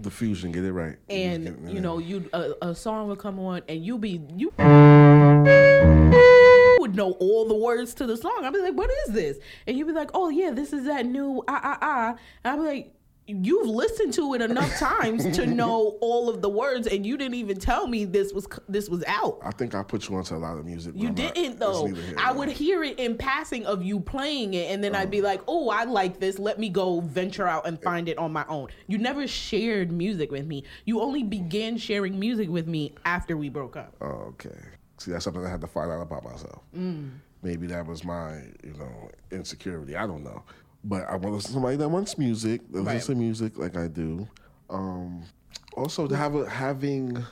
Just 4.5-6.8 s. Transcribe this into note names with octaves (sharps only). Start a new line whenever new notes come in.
D3
C#5
D#2
B4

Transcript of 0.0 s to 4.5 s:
The fusion, get it right. and it- you know you a, a song would come on and you be you